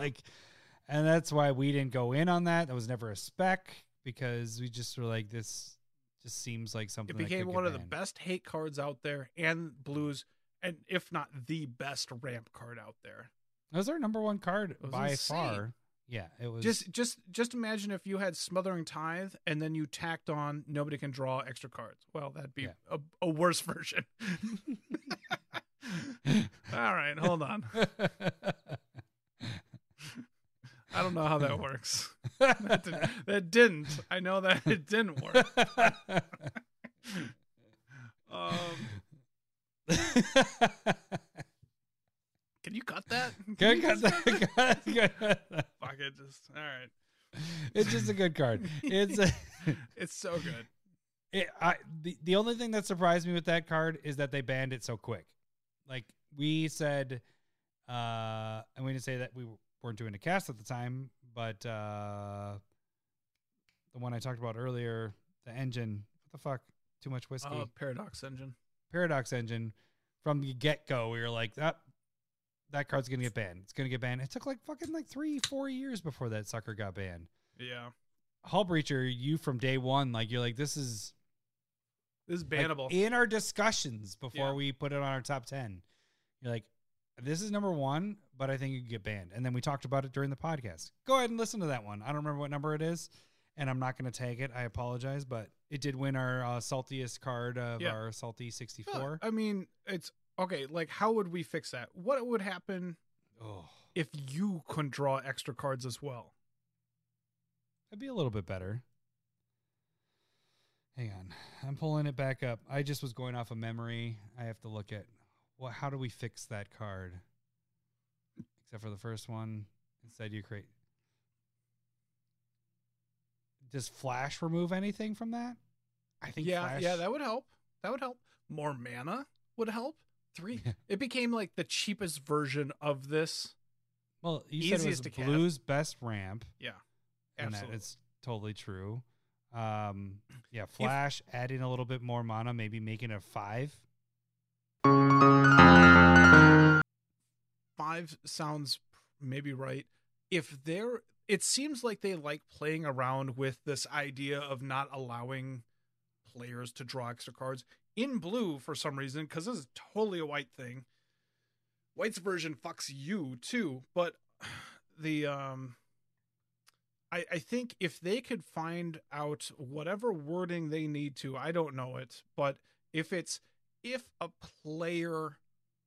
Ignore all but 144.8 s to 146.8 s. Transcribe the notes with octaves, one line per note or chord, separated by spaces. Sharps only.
C#3 C#6
C#6
C#3 D#6
F#6
F6
F2 D#6
F#6
F6
F2
F#6
F6
D#3 F#6